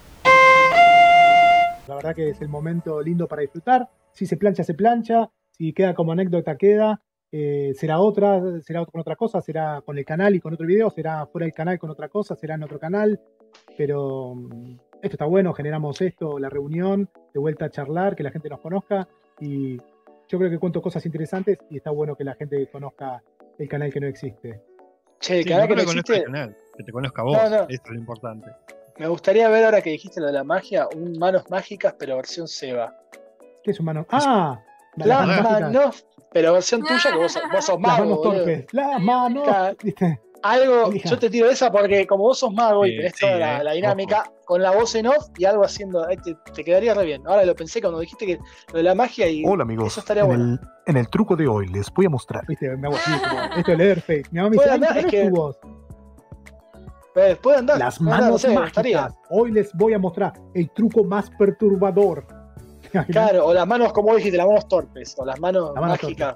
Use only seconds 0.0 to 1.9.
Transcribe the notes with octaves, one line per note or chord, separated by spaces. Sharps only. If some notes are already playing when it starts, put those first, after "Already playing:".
C5
F5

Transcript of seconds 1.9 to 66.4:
La verdad que es el momento lindo para disfrutar. Si se plancha, se plancha. Si queda como anécdota, queda. Eh, será otra, será con otra cosa, será con el canal y con otro video, será fuera del canal con otra cosa, será en otro canal. Pero mm, esto está bueno, generamos esto, la reunión, de vuelta a charlar, que la gente nos conozca. Y yo creo que cuento cosas interesantes y está bueno que la gente conozca el canal que no existe. Che, ahora no que no el existe, canal, que te conozca a vos, No, no. eso es lo importante. me gustaría ver ahora que dijiste lo de la magia, un manos mágicas, pero versión Seba. ¿Qué es humano? ¡Ah! Las manos manos, pero versión tuya que vos, sos- vos sos Las mago. manos torpes. Las manos. Claro. ¿Viste? Algo, Elija. yo te tiro esa porque como vos sos mago y tenés sí, toda la, eh, la dinámica, con la voz en off y algo haciendo, eh, te, te quedaría re bien. Ahora lo pensé cuando dijiste que lo de la magia y Hola amigos, eso estaría en, bueno. el, en el truco de hoy les voy a mostrar. ¿Viste? Me hago así, como, esto de Leatherface. Mi mamá me dice, Puede "Ay, andar, ¿pero es es que- tu voz? Puede andar, Las andar, manos gustaría. mágicas. Hoy les voy a mostrar el truco más perturbador. Claro, o las manos, como dijiste, las manos torpes, o las manos Las manos mágicas,